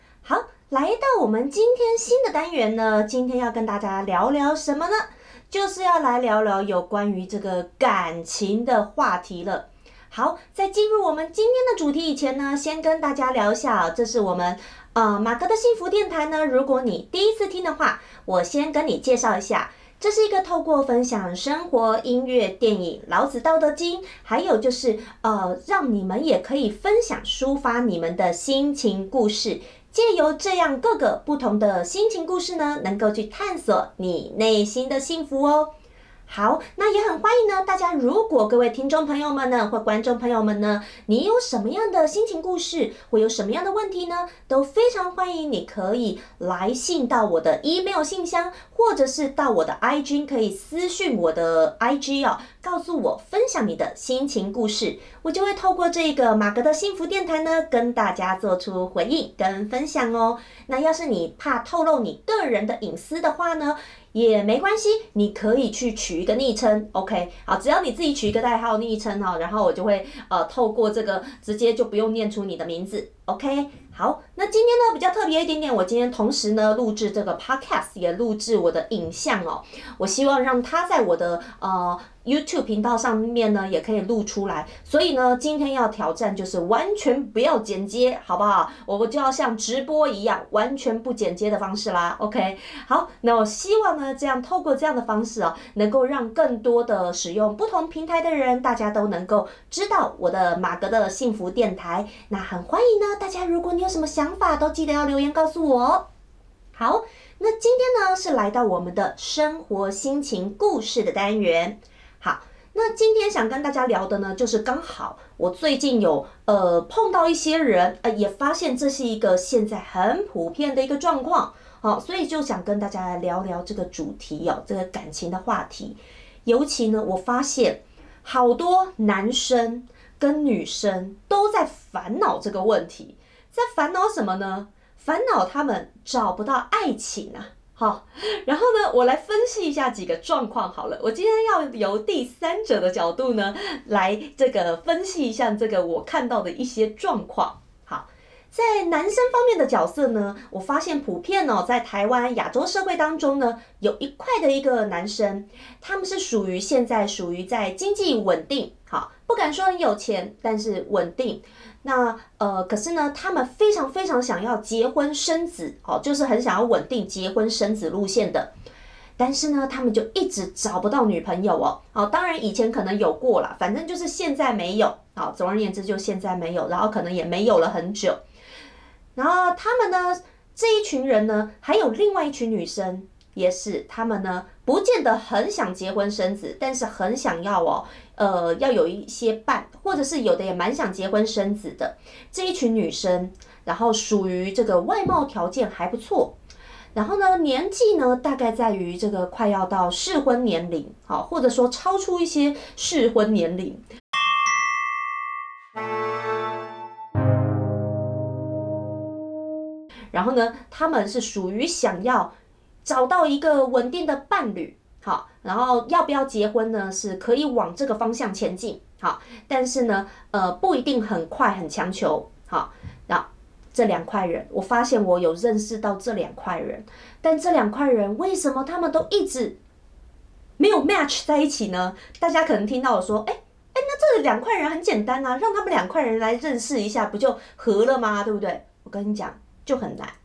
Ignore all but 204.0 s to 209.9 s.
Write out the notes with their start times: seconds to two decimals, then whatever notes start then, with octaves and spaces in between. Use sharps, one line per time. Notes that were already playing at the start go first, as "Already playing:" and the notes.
204.13 C#6 D6 A#6 C7 E7 G7
204.46 B6 C7
205.76 A#2 A3 A5
207.15 G#2 C3 D#4